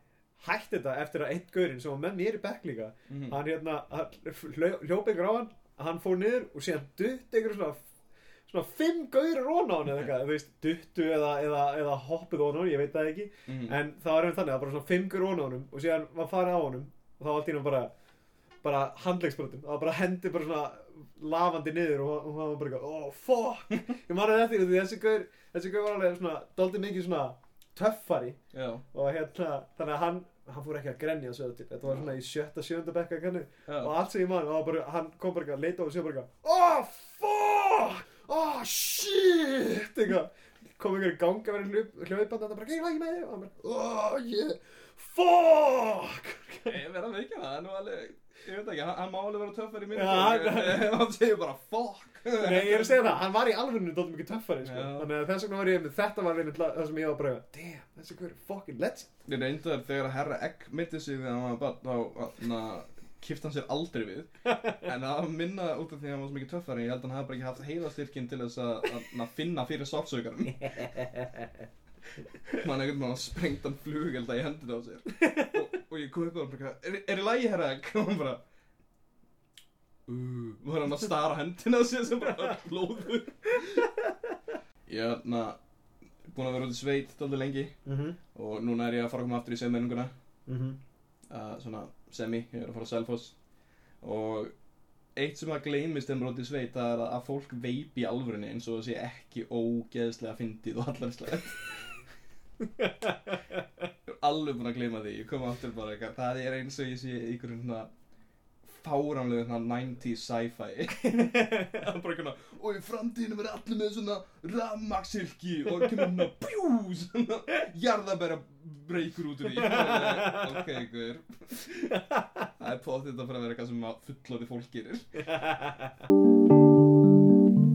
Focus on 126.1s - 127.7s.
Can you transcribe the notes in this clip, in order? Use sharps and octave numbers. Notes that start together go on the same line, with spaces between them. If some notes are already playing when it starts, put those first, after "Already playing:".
Already playing: G3 D4 G4
A#3
D3 D4 G4
D3
G3
A#3
D3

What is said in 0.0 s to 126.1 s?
hætti þetta eftir að einn gaurinn sem var með mér í bekk líka Mhm. hann hérna, hann hljó- á hann hann fór niður og síðan dutt ykkur svona svona fimm gaurir ón á hann eða eitthvað, þú veist, duttu eða, eða, eða hoppuð ón á hann, ég veit það ekki. Mhm. en það var einhvern þannig, var bara svona fimm gaurir ón á honum og síðan var farið á honum og þá var allt í hann bara bara handlegsbrotum, það var bara hendi bara svona lafandi niður og, hann var bara eitthvað, oh fuck. Ég man að þetta því þessi gaur, þessi gaur var alveg svona daldið mikið svona töffari. Já, og hérna, þannig að hann hann fór ekki að grenja svo þetta var svona í sjötta, sjönda bekka kannu og allt sem ég man, bara, hann kom bara eitthvað, leita og sé bara Oh fuck, oh shit! Eitthvað, kom einhver í ganga verið hljóp, hljópand, þetta bara, ekki lagi með þig? Og hann bara, oh yeah fuck! Ég verð að veikja það, það nú alveg, ég veit ekki, hann, má alveg vera töffar í minni Já, hann- segir bara fuck! Nei, ég er að segja það, hann var í alvörinu dóttum mikið töffari, sko. Þannig að þess vegna var ég með þetta var la- það sem ég var bara, damn, þessi hver er fucking legend. Ég reyndar þegar að herra Egg mitti sig þegar hann var bara, kipti hann sér aldrei við. En það var minna út af því að hann var svo mikið töffari, ég held að hann hafi bara ekki haft heilastyrkin til þess að, að, að finna fyrir sársaukarum Man einhvern veginn sprengt hann flugelda í hendina á sér. Og, og ég kom upp og hann bara, er, er í lagi herra? Og hann bara Uh, og hann að stara hendina á sér sem bara blóður Ég er na, búin að vera út í sveit dálítið lengi. Mm -hmm. og núna er ég að fara að koma aftur í semenninguna Mm -hmm. uh, svona semi, ég er að fara á Selfoss. Og eitt sem að gleymist út í sveit það er að, að fólk veipi í alvörunni eins og það sé ekki ógeðslega fyndið og allarslega ég er alveg búin að gleyma því. Ég kom aftur bara eitthvað, það er eins og ég sé einhverjum svona fáránlegu svona 90s sci-fi. Það er bara eitthvað og í framtíðinu verður allir með svona rafmaksilki og kemur svona bjú svona jarðabæra breykur út úr því. Ok, ykkur það er potið að fara að vera eitthvað sem fullóði fólk gerir.